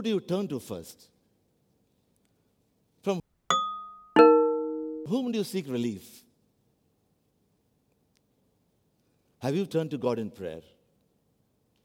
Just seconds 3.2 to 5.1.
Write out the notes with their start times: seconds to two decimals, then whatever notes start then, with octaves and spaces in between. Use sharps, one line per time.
3.50 D#6
4.16 D#4 A#4